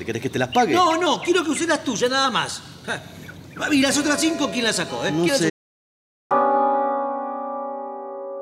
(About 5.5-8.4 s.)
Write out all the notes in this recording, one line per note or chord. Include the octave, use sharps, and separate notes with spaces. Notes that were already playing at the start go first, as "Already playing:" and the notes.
B3 C#4 D4 G4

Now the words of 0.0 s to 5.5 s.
¿Querés que te las pague? No, no, quiero que uses las tuyas, nada más. Y las otras cinco, ¿quién las sacó? Eh? No ¿Quién las usó?